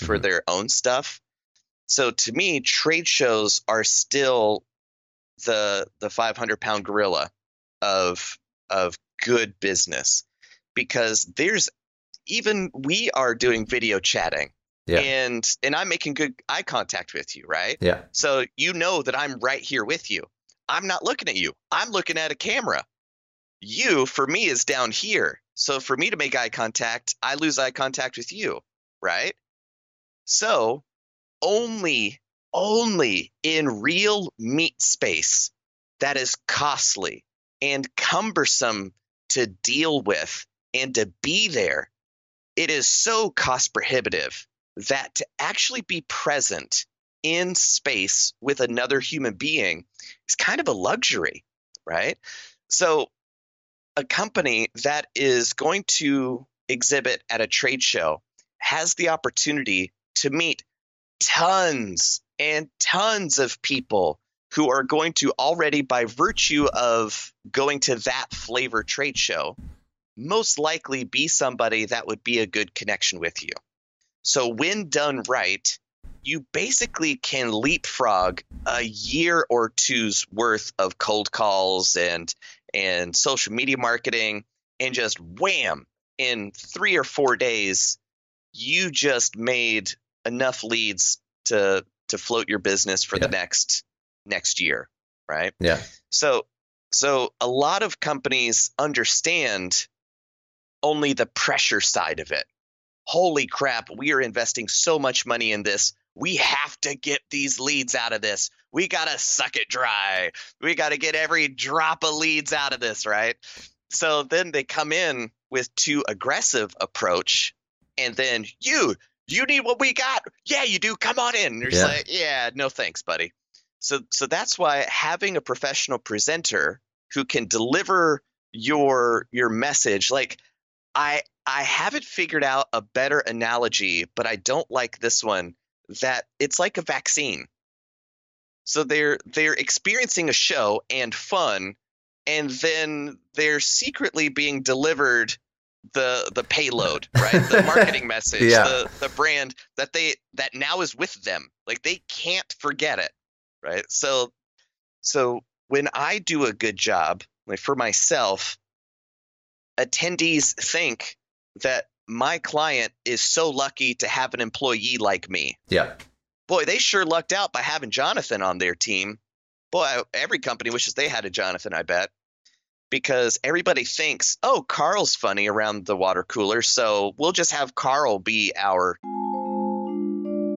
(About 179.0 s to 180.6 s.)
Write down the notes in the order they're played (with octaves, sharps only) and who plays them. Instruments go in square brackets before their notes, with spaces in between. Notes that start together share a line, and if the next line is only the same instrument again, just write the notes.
[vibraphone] G#3 C4 F4 G#5
A5
G#5
C5
G#3 C4 F4
G#3 D4 F4
G#3 D4 F4 D5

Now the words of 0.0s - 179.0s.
for mm-hmm. their own stuff. So to me, trade shows are still the the 500 pound gorilla of of good business because there's even we are doing video chatting yeah. and and I'm making good eye contact with you, right? Yeah. So you know that I'm right here with you. I'm not looking at you. I'm looking at a camera. You for me is down here. So for me to make eye contact, I lose eye contact with you, right? So only only in real meat space that is costly and cumbersome to deal with and to be there it is so cost prohibitive that to actually be present in space with another human being is kind of a luxury right? So a company that is going to exhibit at a trade show has the opportunity to meet tons and tons of people who are going to already, by virtue of going to that flavor trade show, most likely be somebody that would be a good connection with you. So, when done right, you basically can leapfrog a year or two's worth of cold calls and and social media marketing and just wham in 3 or 4 days you just made enough leads to to float your business for yeah. the next next year, right? Yeah. So so a lot of companies understand only the pressure side of it. Holy crap, we are investing so much money in this. We have to get these leads out of this. We got to suck it dry. We got to get every drop of leads out of this, right? So then they come in with too aggressive approach and then you you need what we got. Yeah, you do. Come on in. you're yeah. like, yeah, no thanks, buddy. So so that's why having a professional presenter who can deliver your your message like I I haven't figured out a better analogy, but I don't like this one that it's like a vaccine. So they're they're experiencing a show and fun and then they're secretly being delivered the the payload, right? The marketing message, yeah. the the brand that they that now is with them. Like they can't forget it, right? So so when I do a good job, like for myself, attendees think that my client is so lucky to have an employee like me. Yeah. Boy, they sure lucked out by having Jonathan on their team. Boy, every company wishes they had a Jonathan, I bet because everybody thinks, oh, Carl's funny around the water cooler, so we'll just have Carl be our